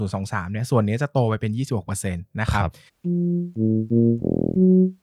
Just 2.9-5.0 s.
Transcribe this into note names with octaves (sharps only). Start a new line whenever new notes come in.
F3
A2
A#2
E1
F#3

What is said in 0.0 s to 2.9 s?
2023 เนี่ยส่วนนี้จะโตไปเป็น 26%นะครับ